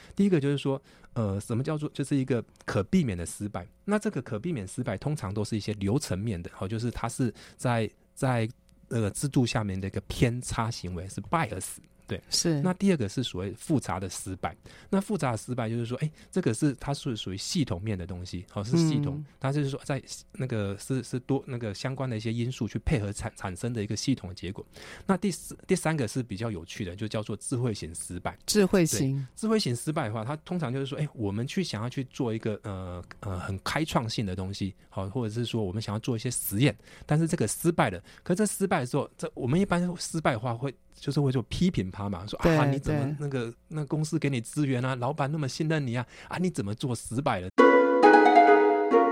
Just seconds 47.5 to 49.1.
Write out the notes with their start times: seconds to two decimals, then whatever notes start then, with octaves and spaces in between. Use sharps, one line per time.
47.58 C#4 F4 B4
48.03 D#4 G#4 B4 G#5
48.13 G#5
48.25 F#5
48.35 F5
48.47 D#4 G#4 B4
48.91 C#4 F4 A#4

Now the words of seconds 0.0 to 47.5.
第一个就是说，呃，什么叫做就是一个可避免的失败？那这个可避免失败，通常都是一些流程面的，好，就是它是在在 那个制度下面的一个偏差行为，是 bias。对，是。那第二个是所谓复杂的失败。那复杂的失败就是说，哎，这个是它是属于系统面的东西，好，是系统。它就是说，在那个是是多那个相关的一些因素去配合产产生的一个系统的结果。那第四第三个是比较有趣的，就叫做智慧型失败。智慧型智慧型失败的话，它通常就是说，哎，我们去想要去做一个呃呃很开创性的东西，好，或者是说我们想要做一些实验，但是这个失败了。可是这失败的时候，这我们一般失败的话会。就是会说批评他嘛，说啊，你怎么那个那公司给你资源啊，老板那么信任你啊，啊你怎么做失败了？